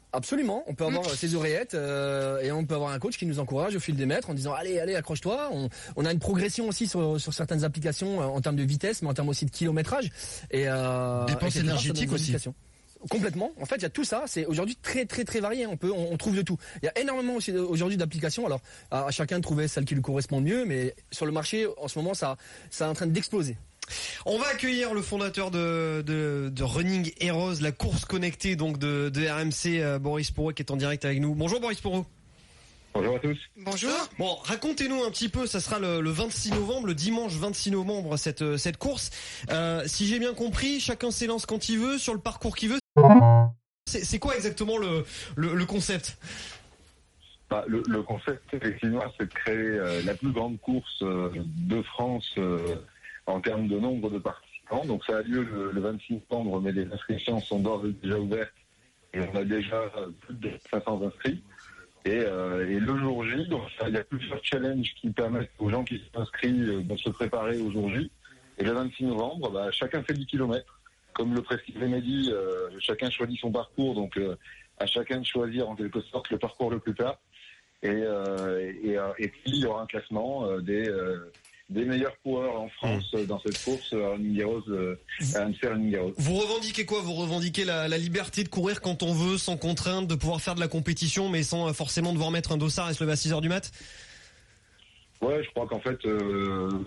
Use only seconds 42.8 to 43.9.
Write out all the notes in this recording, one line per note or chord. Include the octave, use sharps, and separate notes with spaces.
D3
C#3
G#3
B3
A#2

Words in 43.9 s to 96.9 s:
C'est quoi exactement le, le, le concept? Bah, le, le concept, effectivement, c'est de créer euh, la plus grande course euh, de France euh, en termes de nombre de Donc ça a lieu le, le 26 novembre, mais les inscriptions sont et déjà ouvertes et on a déjà plus de 500 inscrits. Et, euh, et le jour J, il y a plusieurs challenges qui permettent aux gens qui sont inscrits euh, de se préparer au jour J. Et le 26 novembre, bah, chacun fait 10 kilomètres. Comme le précisait Mehdi, euh, chacun choisit son parcours, donc euh, à chacun de choisir en quelque sorte le parcours le plus plat. Et, puis il y aura un classement des, des meilleurs coureurs en France euh, dans cette course euh, Running Heroes, euh, RMC Running Heroes. Vous revendiquez quoi? Vous revendiquez la, la liberté de courir quand on veut, sans contrainte, de pouvoir faire de la compétition, mais sans euh, forcément devoir mettre un dossard et se lever à 6 heures du mat? Ouais, je crois qu'en fait, euh,